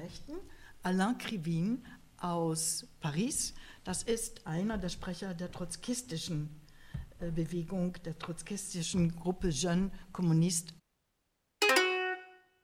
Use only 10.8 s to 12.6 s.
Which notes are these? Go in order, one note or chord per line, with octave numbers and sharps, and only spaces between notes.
G#4
C4
F#4